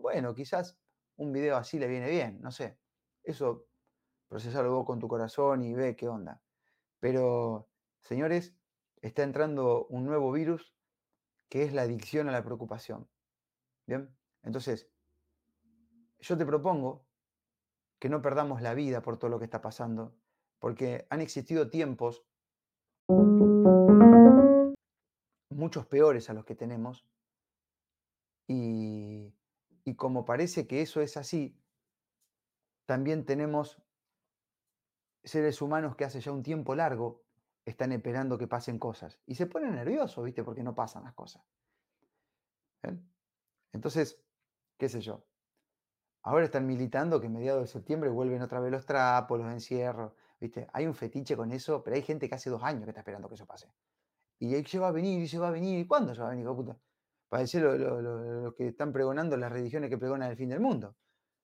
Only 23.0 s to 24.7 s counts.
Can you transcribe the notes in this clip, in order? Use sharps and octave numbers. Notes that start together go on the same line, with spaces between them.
F#3
G#3
G#3
F#3
G#3
A#3
A#3
C4
C#4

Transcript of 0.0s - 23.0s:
Bueno, quizás un video así le viene bien, no sé. Eso procesalo vos con tu corazón y ve qué onda. Pero, señores, está entrando un nuevo virus que es la adicción a la preocupación. ¿Bien? Entonces, yo te propongo que no perdamos la vida por todo lo que está pasando, porque han existido tiempos